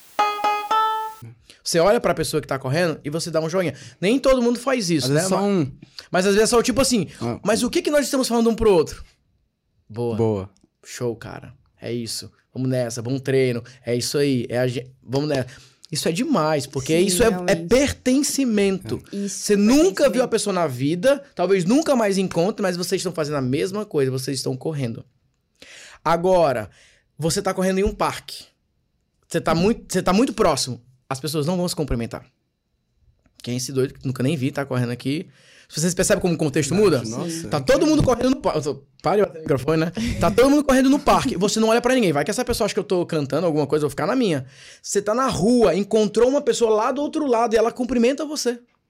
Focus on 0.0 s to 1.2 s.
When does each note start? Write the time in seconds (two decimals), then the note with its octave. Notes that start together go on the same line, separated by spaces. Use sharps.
0.19 G#4
0.44 G#4
0.71 A4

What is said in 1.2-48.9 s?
Você olha para a pessoa que tá correndo e você dá um joinha. Nem todo mundo faz isso, às né? Só um... Mas às vezes é só tipo assim, ah. mas o que que nós estamos falando um pro outro? Boa. Boa. Show, cara. É isso. Vamos nessa, vamos treino. É isso aí. É a... Vamos nessa. Isso é demais, porque Sim, isso é, é, pertencimento. É. Isso, você nunca viu a pessoa na vida, talvez nunca mais encontre, mas vocês estão fazendo a mesma coisa, vocês estão correndo. Agora, você está correndo em um parque. Você está muito, você tá muito próximo. As pessoas não vão se cumprimentar. Quem é esse doido que nunca nem vi, tá correndo aqui. Vocês percebem como o contexto muda? Nossa. Tá todo mundo correndo no parque. Pare o microfone, né? Tá todo mundo correndo no parque. Você não olha para ninguém. Vai que essa pessoa acha que eu tô cantando alguma coisa, eu vou ficar na minha. Você tá na rua, encontrou uma pessoa lá do outro lado e ela cumprimenta você.